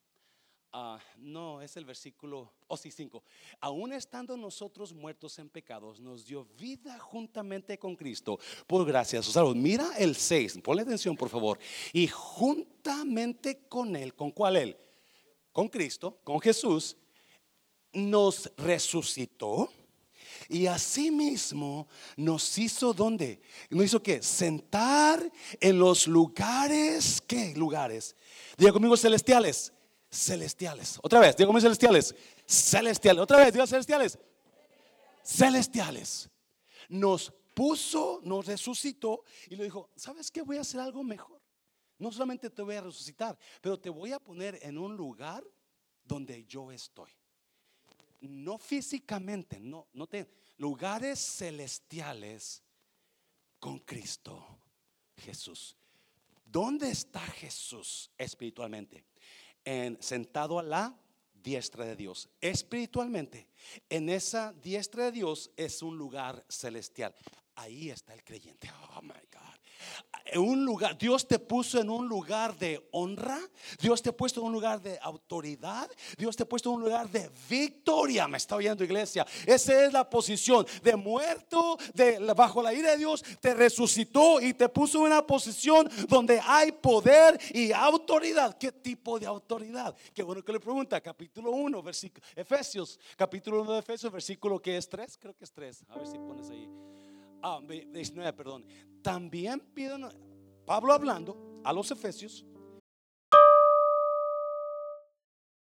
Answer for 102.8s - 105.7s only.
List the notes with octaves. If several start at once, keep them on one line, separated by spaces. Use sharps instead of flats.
D5 D6 D#6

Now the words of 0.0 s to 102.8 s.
Ah, no, es el versículo, oh sí, 5. Aún estando nosotros muertos en pecados, nos dio vida juntamente con Cristo por gracia a sus Mira el 6, ponle atención por favor. Y juntamente con Él, ¿con cuál Él? Con Cristo, con Jesús, nos resucitó y asimismo nos hizo ¿dónde? Nos hizo que sentar en los lugares, ¿qué lugares? Diga conmigo celestiales. Celestiales. Otra vez, diga conmigo celestiales. Celestiales. Otra vez, diga celestiales. Celestiales. Nos puso, nos resucitó y le dijo, ¿sabes qué? Voy a hacer algo mejor. No solamente te voy a resucitar, pero te voy a poner en un lugar donde yo estoy. No físicamente, no, no te, lugares celestiales con Cristo Jesús. ¿Dónde está Jesús espiritualmente? En, sentado a la diestra de Dios. Espiritualmente, en esa diestra de Dios es un lugar celestial. Ahí está el creyente. Oh my God un lugar, Dios te puso en un lugar de honra, Dios te ha puesto en un lugar de autoridad, Dios te ha puesto en un lugar de victoria. Me está oyendo iglesia. Esa es la posición de muerto, de bajo la ira de Dios, te resucitó y te puso en una posición donde hay poder y autoridad. ¿Qué tipo de autoridad? Qué bueno que le pregunta, capítulo 1, versículo Efesios, capítulo 1 de Efesios, versículo que es 3, creo que es 3. A ver si pones ahí ah, 19, perdón. También pido, Pablo hablando a los efesios,